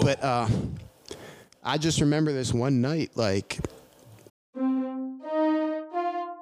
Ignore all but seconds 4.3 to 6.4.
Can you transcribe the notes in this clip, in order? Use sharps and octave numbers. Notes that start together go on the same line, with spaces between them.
C4
D#4
F4